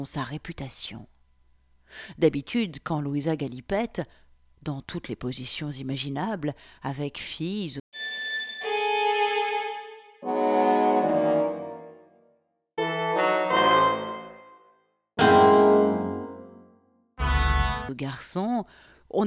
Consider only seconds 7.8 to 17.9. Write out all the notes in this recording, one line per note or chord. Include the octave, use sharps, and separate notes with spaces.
A6
G#4 A4
F#3 G#3 B3 D#4 F#4 C#5
F#2 D#3 E3 A#3 D5
E3 A4
F#3 D#4
A1 C5
F#2 G#3 A#3 C4 E4
G1 C#2 A3 B3